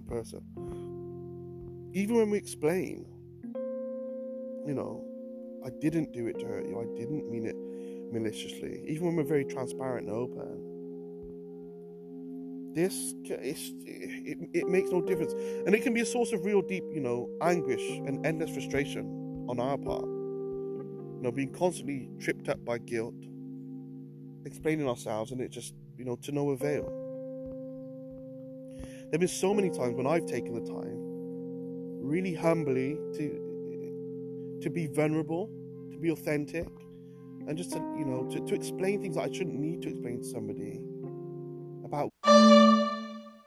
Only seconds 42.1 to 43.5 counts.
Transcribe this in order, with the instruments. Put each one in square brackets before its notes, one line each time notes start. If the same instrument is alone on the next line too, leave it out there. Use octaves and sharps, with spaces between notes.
[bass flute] A3 [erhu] D5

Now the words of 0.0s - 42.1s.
person. Even when we explain, you know, I didn't do it to hurt you, I didn't mean it maliciously, even when we're very transparent and open, this it, it makes no difference. And it can be a source of real deep you know anguish and endless frustration on our part. You know being constantly tripped up by guilt explaining ourselves and it just you know to no avail. There have been so many times when i've taken the time really humbly to to be vulnerable to be authentic and just to you know to, to explain things that i shouldn't need to explain to somebody about